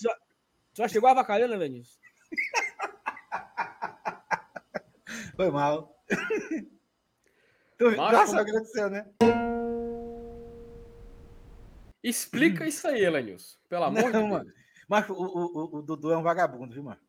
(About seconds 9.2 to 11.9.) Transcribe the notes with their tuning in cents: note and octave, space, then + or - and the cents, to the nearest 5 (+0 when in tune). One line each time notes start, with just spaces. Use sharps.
A#3 +10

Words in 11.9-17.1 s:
Explica isso aí, Elenilson. Pelo amor Não, de mano. Deus. Mas o, o, o, Dudu é um vagabundo, viu, mano?